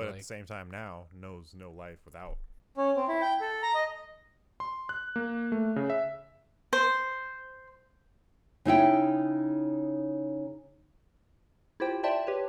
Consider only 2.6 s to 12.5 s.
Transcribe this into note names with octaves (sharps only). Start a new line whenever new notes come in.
C#4
C4
E4
G5
A4
A#5
D#5
C6
F#6
A#3
A3
C#3
E5
C5
C#3 D#4 E4 G5
E4 F4 G4 C5 G5
C5 D5 E5 G5 A5 C6
G4 B4 C#5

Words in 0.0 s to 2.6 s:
but at the same time, now knows no life without